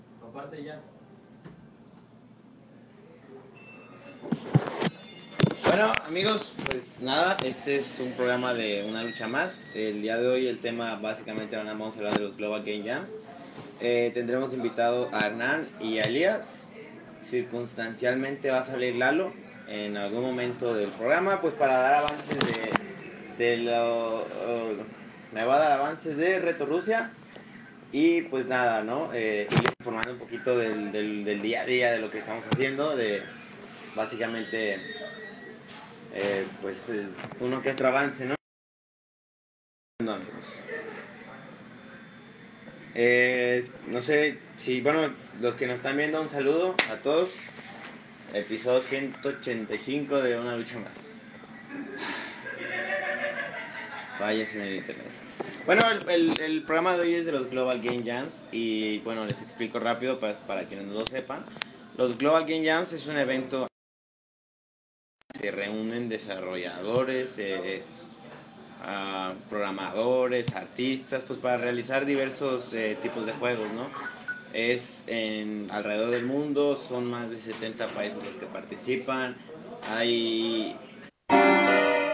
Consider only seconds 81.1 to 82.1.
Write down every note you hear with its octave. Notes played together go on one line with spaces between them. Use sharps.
G3 C#4 D4 F4 F#4 F5 A#5
B4 D#5 F6 F#6